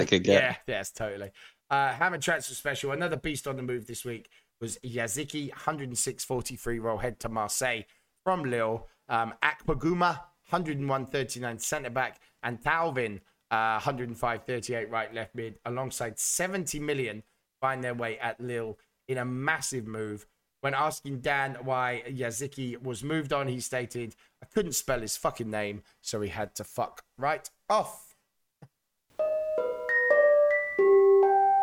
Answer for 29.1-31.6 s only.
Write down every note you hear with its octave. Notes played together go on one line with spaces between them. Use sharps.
D#5
B4
A#6
D5
B6
G4
G5